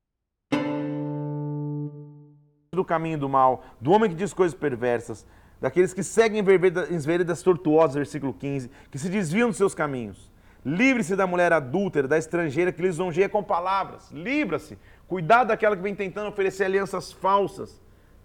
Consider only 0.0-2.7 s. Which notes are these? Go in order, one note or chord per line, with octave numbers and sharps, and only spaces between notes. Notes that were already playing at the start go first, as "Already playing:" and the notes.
D3 D4 C5 A5 B5